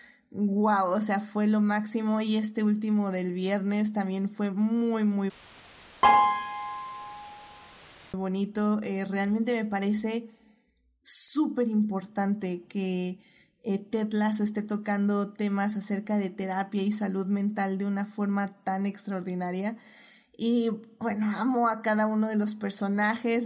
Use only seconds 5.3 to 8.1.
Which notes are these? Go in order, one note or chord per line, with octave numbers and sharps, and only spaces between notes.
G#5 C6